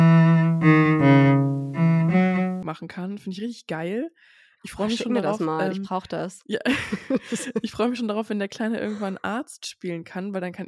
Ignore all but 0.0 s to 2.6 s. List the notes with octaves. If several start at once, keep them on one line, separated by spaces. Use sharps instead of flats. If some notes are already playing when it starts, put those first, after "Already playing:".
Already playing: E3
D#3
C#3
E3
F#3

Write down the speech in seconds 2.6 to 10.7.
machen kann. Finde ich richtig geil. Ich freue mich schon mir darauf. das mal, ich ähm, brauche das. ja, ich freue mich schon darauf, wenn der Kleine irgendwann Arzt spielen kann, weil dann kann